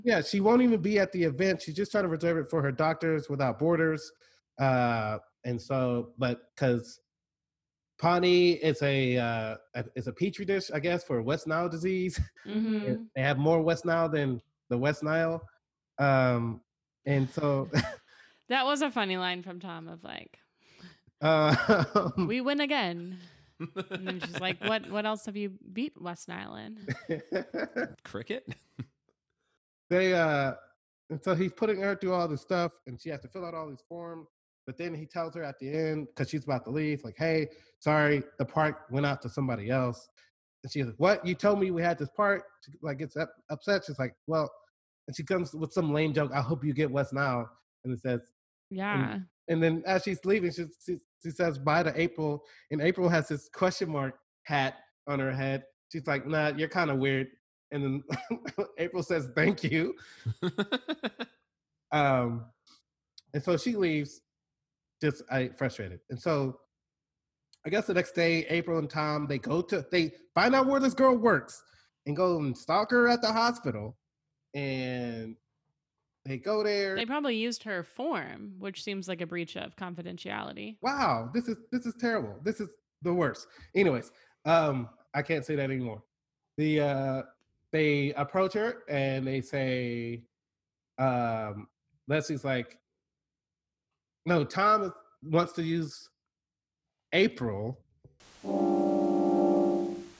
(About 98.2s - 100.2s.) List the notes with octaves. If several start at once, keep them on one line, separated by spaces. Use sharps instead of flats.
G#2 F3 G3 C#4 D4 F4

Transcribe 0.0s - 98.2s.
Yeah, she won't even be at the event. She's just trying to reserve it for her Doctors Without Borders. Uh, and so, but because Pawnee is a uh, is a petri dish, I guess, for West Nile disease. hmm they have more West Nile than the West Nile. Um, and so, That was a funny line from Tom of like, uh, "We win again," and then she's like, "What? What else have you beat West Nile in?" Cricket? they uh and so he's putting her through all this stuff and she has to fill out all these forms but then he tells her at the end because she's about to leave like hey sorry the park went out to somebody else. And she's like what? You told me we had this park she like gets up, upset. She's like well and she comes with some lame joke i hope you get West Nile and it says Yeah, and then as she's leaving she, she, she says bye to april and april has this question mark hat on her head. She's like nah you're kind of weird. And then april says thank you. Um, and so she leaves, just I frustrated. And so I guess the next day, April and Tom they go to they find out where this girl works and go and stalk her at the hospital. And they go there. they probably used her form, which seems like a breach of confidentiality. wow, this is this is terrible. This is the worst. Anyways, um, I can't say that anymore. The uh they approach her and they say, um, Leslie's like, no, Tom wants to use April.